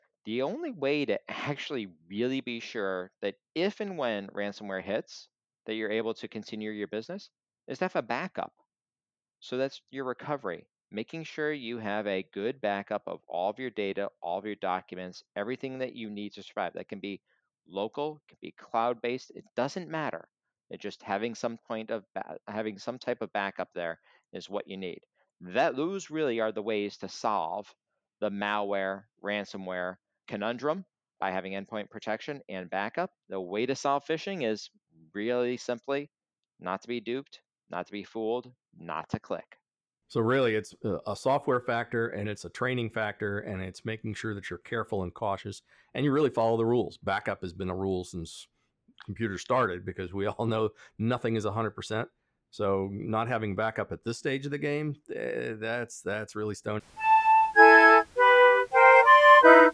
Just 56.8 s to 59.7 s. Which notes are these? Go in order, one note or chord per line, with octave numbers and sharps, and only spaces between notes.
A5
E4 A4 G#5 G#6
G4 B4
A#4 C5 G5
D5 C6
D#4 E4 B4 G6